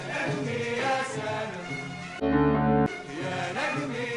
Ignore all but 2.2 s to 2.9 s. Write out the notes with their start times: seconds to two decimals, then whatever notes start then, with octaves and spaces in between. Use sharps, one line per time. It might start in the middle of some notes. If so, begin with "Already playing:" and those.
Already playing: D2 A3 C#4
2.33 D3
2.55 D2